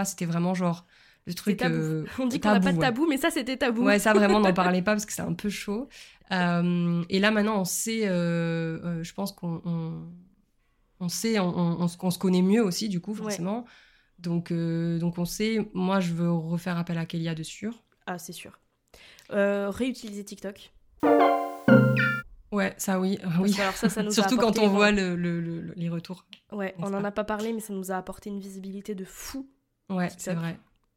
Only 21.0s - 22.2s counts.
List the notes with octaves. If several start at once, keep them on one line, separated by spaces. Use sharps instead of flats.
D4 A#4 D5 F5
F#4 C#5 F5 G5 C6
C3 G#3 A#3 C5 F6
F6 A6 D7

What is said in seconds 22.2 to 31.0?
Ouais, ça oui. Parce oui. alors ça, ça nous a Surtout quand on voit le, le- le- le- les retours. Ouais, on n'en a pas parlé, mais ça nous a apporté une visibilité de fou. Ouais, c'est vrai.